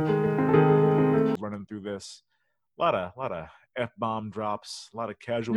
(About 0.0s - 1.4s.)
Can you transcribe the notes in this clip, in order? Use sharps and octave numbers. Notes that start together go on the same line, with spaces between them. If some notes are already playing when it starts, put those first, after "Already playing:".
Already playing: D#3
G#3
G#3
C4
A4
D#3 G#4
G#3
G#3
C4
A3